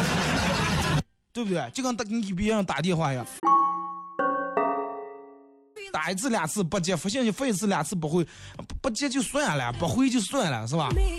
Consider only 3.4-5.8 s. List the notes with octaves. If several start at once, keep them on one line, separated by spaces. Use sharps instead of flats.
E4 G#5 C#6
C#4 C5 C#5 C#6
C#4 G#4 A4 E5 F5 A#5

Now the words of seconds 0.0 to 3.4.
对不对？就跟打你给别人打电话一样，